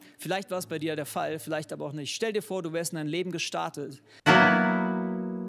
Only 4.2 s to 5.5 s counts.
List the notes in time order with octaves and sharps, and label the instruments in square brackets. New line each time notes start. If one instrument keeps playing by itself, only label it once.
[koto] F#3 A#3 B3 E4 F#4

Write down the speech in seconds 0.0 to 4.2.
Vielleicht war es bei dir der Fall, vielleicht aber auch nicht. Stell dir vor, du wärst in dein Leben gestartet